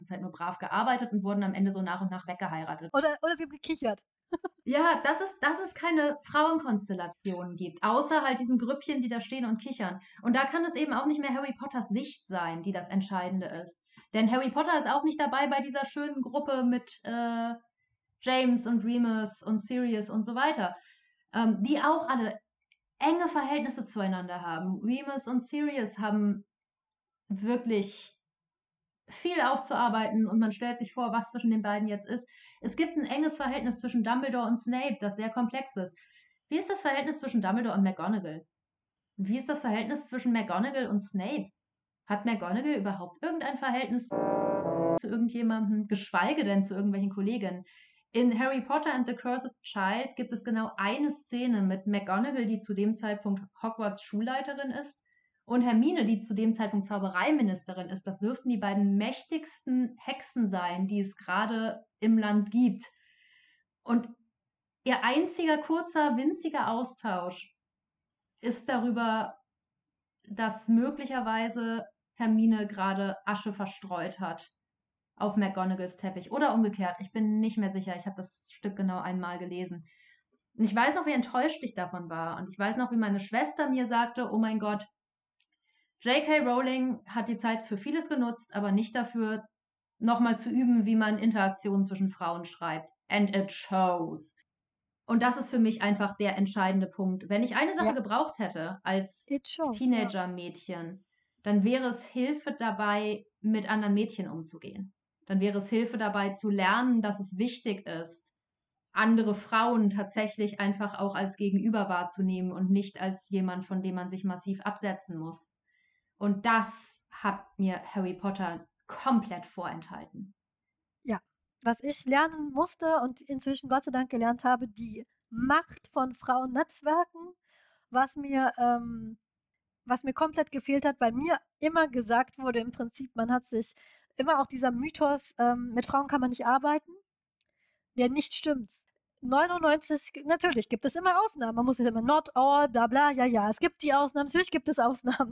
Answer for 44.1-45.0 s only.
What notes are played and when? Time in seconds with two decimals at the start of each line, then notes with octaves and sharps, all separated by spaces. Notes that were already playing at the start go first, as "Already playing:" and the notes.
Already playing: A#1 G#2 D#3 G3
44.60 F2 C#3 E3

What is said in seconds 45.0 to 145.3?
zu irgendjemandem, geschweige denn zu irgendwelchen Kolleginnen? In Harry Potter and the Cursed Child gibt es genau eine Szene mit McGonagall, die zu dem Zeitpunkt Hogwarts Schulleiterin ist, und Hermine, die zu dem Zeitpunkt Zaubereiministerin ist. Das dürften die beiden mächtigsten Hexen sein, die es gerade im Land gibt. Und ihr einziger kurzer, winziger Austausch ist darüber, dass möglicherweise Hermine gerade Asche verstreut hat auf McGonagalls Teppich oder umgekehrt. Ich bin nicht mehr sicher. Ich habe das Stück genau einmal gelesen. Und ich weiß noch, wie enttäuscht ich davon war. Und ich weiß noch, wie meine Schwester mir sagte, oh mein Gott, J.K. Rowling hat die Zeit für vieles genutzt, aber nicht dafür, nochmal zu üben, wie man Interaktionen zwischen Frauen schreibt. And it shows. Und das ist für mich einfach der entscheidende Punkt. Wenn ich eine Sache ja. gebraucht hätte als Teenager-Mädchen, ja. dann wäre es Hilfe dabei, mit anderen Mädchen umzugehen dann wäre es Hilfe dabei zu lernen, dass es wichtig ist, andere Frauen tatsächlich einfach auch als Gegenüber wahrzunehmen und nicht als jemand, von dem man sich massiv absetzen muss. Und das hat mir Harry Potter komplett vorenthalten. Ja, was ich lernen musste und inzwischen Gott sei Dank gelernt habe, die Macht von Frauennetzwerken, was mir, ähm, was mir komplett gefehlt hat, weil mir immer gesagt wurde, im Prinzip, man hat sich immer auch dieser Mythos, ähm, mit Frauen kann man nicht arbeiten, der nicht stimmt. 99, natürlich gibt es immer Ausnahmen. Man muss jetzt immer not all, bla bla, ja, ja. Es gibt die Ausnahmen, natürlich gibt es Ausnahmen.